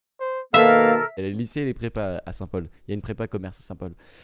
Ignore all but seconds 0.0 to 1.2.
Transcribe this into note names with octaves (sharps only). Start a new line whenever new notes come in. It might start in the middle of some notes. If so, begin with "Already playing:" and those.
C5
B2 D#3 A#3 A4 A#4 E5 F5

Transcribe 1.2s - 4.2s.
a les lycées et les prépas à Saint-Paul. Il y a une prépa commerce à Saint-Paul.